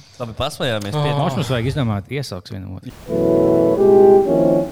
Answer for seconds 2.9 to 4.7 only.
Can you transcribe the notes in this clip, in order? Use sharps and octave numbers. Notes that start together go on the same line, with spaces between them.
F#2 B2 E3 F#3 A3 B4
C2 A#2 G#3 G4
D#3 F3 A#3 C4 C#4 E4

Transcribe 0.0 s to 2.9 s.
Labi, pasmējāmies. Oh. Pie... Mums vajag izdomāt iesauks vienu otru.